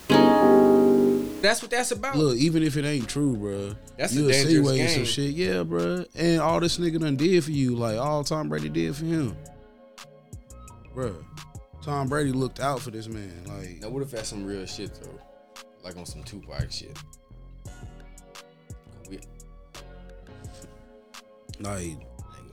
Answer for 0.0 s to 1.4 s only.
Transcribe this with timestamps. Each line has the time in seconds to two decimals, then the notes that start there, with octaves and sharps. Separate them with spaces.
0.10 G1 G#3 C#4 D#4
0.42 G1 G4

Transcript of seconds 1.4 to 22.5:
That's what that's about. Look, even if it ain't true, bruh, That's you a dangerous insinuating some shit, yeah, bruh. And all this nigga done did for you, like all Tom Brady did for him, bruh. Tom Brady looked out for this man, like Now, what if that's some real shit though? Like on some Tupac shit. Like